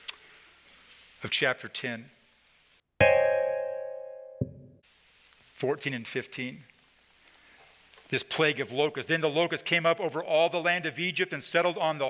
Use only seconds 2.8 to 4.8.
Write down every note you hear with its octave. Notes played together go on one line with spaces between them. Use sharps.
C5 C#5 D#5 G5 G#5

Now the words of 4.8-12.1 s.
14 and 15. This plague of locusts. Then the locusts came up over all the land of Egypt and settled on the